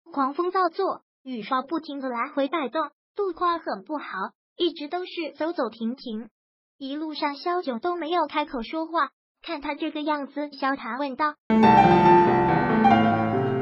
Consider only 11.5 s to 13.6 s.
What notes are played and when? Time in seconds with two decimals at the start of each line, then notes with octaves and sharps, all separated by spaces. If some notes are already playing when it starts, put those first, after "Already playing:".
Already playing: A3
11.63 C2 A5
11.77 G5
11.84 F3
11.91 A5
12.05 F3 A5
12.27 C2
12.48 E2
12.69 A3
12.84 G5
12.90 A2 F5
13.11 A2
13.33 C3